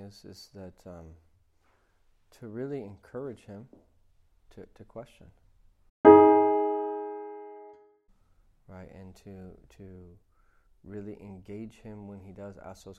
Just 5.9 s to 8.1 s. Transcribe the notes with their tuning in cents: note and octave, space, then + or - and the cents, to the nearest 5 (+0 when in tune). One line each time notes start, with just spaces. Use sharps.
D#4 +30 G#4 +0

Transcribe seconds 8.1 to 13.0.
right, and to to really engage him when he does ask those